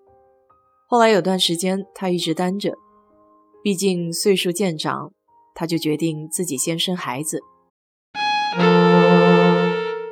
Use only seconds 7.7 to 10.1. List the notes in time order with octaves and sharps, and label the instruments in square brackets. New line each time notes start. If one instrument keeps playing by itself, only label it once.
[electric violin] G#5
[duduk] F3 [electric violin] A4 A#4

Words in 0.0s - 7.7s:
后来有段时间，她一直单着，毕竟岁数渐长。他就决定自己先生孩子，